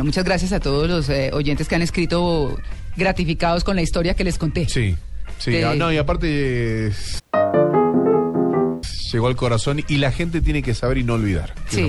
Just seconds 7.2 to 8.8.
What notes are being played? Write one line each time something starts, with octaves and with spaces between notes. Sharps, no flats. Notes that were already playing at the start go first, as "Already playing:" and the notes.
G2 D#5
D3 F3 D5
E2 G#4
C3 F3 G#3
A4
E2 G#4
C3 F3 G#3
E2 G4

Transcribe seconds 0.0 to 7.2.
Muchas gracias a todos los eh, oyentes que han escrito gratificados con la historia que les conté. Sí, sí. De- ah, no, y aparte eh,